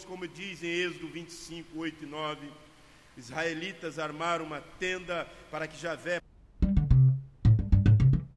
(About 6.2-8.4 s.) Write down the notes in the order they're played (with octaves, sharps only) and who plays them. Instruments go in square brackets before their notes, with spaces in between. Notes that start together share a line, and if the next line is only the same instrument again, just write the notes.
[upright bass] G3
D3
C3
A2
G2
G2
A2
C3
E3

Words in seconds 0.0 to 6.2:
como diz em Êxodo 25, 8 e 9 israelitas armaram uma tenda para que Javé